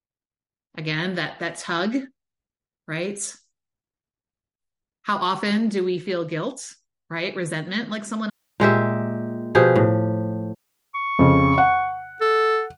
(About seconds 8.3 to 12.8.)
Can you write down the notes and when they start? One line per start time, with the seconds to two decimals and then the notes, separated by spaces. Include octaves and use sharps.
8.60 A#2 G#3 G4 E5
9.55 B2 F3 G4 G#4
9.76 A2
10.95 C#6
11.19 F2 C#3
11.58 F#5
12.21 A4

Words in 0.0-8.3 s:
Again, that, that tug, right? How often do we feel guilt, right? Resentment, like someone